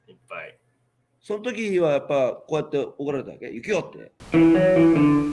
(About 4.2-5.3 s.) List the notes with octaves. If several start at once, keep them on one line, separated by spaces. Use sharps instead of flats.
E3
F#3
E3
D3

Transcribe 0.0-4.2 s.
いっぱい。その時はやっぱ、こうやって怒られたわけ？ゆきおって？